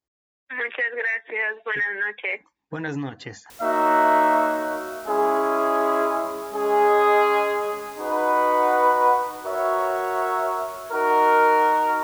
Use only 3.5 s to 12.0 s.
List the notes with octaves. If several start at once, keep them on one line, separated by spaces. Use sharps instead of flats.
A#3 D#4 F#4 C#5 E5
G#3 C#4 E4 G#4
G#3 C#4 G#4 D#5
D#4 F#4 B4 F#5
F#4 A#4 C#5 E5
D#4 F#4 A#4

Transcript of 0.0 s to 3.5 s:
Muchas gracias. Buenas noches. Buenas noches.